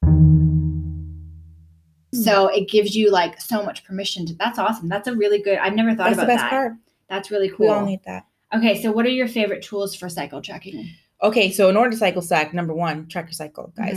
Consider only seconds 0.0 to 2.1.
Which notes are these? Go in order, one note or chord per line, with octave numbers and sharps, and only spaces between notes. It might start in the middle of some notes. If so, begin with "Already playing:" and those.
E2 D#3